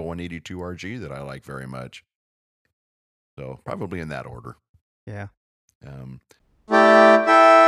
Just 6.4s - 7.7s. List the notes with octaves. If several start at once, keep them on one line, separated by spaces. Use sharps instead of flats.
A3 E4 G4 D5 G5
E4 A4 E5 G5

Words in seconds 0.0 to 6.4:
a 182 RG that I like very much. So probably in that order. yeah Um,